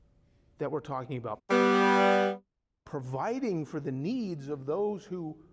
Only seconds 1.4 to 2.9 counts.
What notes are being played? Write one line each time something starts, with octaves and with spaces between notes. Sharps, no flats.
G3 B3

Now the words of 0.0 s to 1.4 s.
that we're talking about,